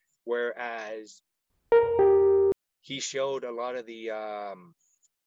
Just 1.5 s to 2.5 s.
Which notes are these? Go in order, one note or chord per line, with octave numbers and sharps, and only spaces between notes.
A#4
G4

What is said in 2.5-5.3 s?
he showed a lot of the um